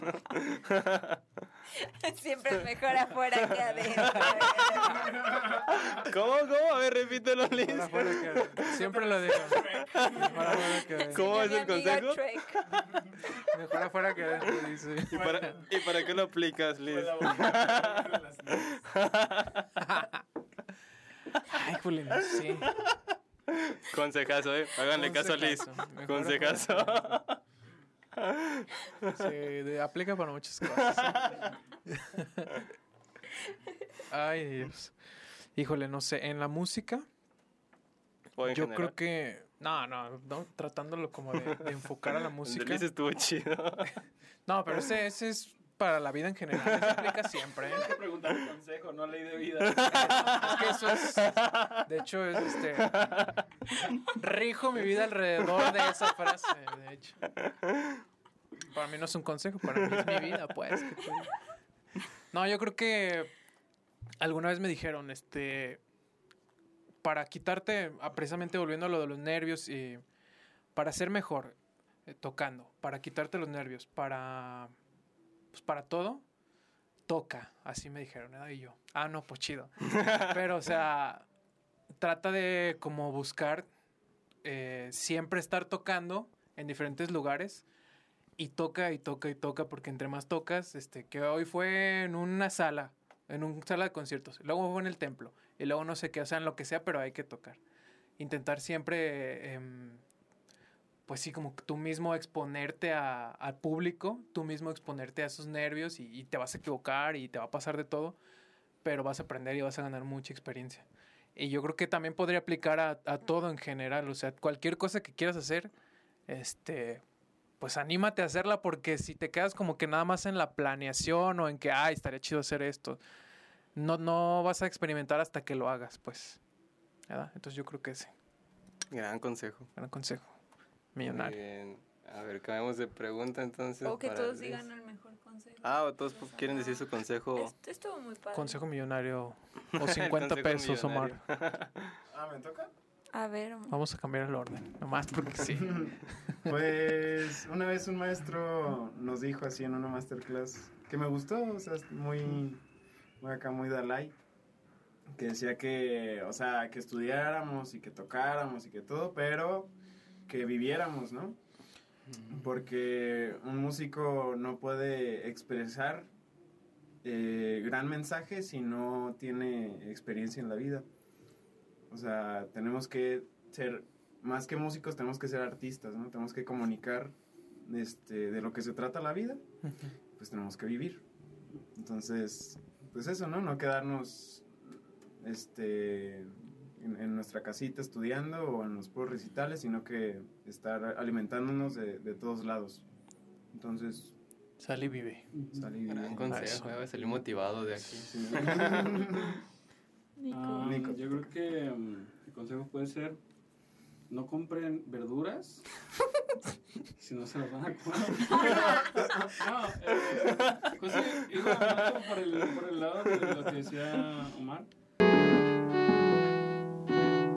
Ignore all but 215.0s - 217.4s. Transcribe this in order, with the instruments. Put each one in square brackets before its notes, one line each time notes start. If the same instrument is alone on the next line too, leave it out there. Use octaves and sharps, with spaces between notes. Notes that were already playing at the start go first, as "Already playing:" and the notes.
Already playing: [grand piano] F#3 G#3 A3 B3 [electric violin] G#4
[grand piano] D3
D3
[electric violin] F#4
[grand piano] G#3
F#3
E3
[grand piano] D3 [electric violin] F#4
[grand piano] E3
D3